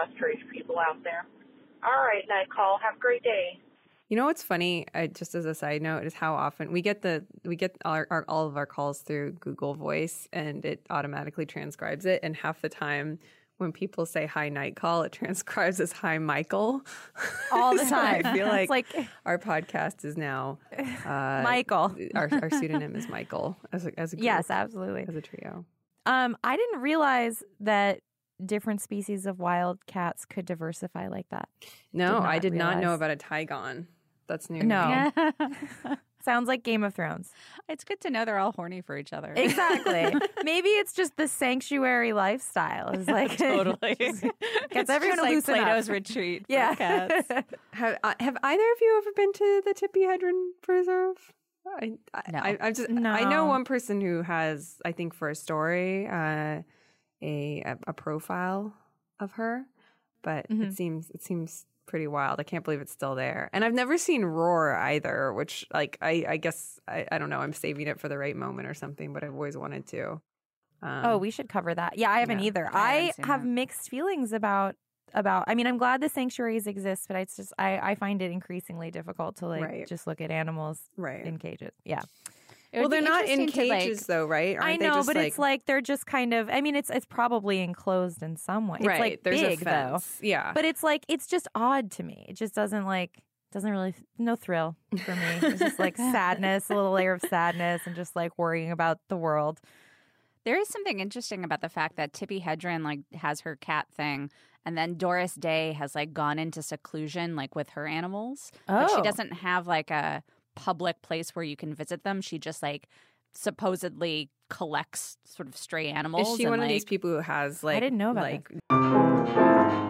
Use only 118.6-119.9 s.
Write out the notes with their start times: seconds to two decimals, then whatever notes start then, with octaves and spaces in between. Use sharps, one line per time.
118.70 C3 D6
118.91 E3 G#3 C4
119.13 A#2
119.35 F3 A3 C4 E4
119.57 G#2